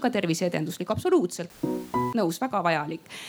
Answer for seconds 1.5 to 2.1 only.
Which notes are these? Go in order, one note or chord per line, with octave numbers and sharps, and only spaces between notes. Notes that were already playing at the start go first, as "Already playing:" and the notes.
F#3 B3 D#4
B2 B5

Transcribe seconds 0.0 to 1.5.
ka terviseedenduslik, absoluutselt